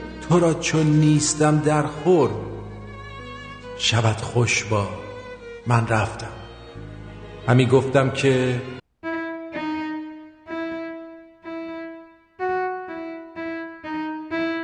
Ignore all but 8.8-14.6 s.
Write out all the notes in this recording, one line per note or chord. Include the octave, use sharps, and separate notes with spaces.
E4
D#4
E4
E4
F#4
E4
E4
D#4
E4